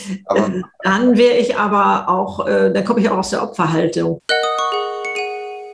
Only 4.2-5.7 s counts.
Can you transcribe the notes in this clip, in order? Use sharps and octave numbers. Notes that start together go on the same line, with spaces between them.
A#4 D#5 F#5 F#6
D#6
C#6
G#4 F#5
C#7
G#4 F#5 D#7